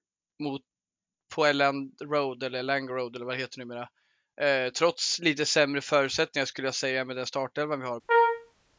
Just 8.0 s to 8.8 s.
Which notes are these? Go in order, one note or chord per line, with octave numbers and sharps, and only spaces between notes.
A#4